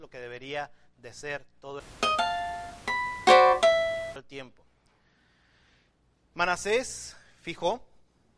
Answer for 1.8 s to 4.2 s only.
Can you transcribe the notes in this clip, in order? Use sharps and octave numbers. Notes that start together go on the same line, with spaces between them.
D#5
F5 A5
B5
F#4 C5 D5 B5
E5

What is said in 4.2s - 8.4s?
el tiempo. Manasés fijó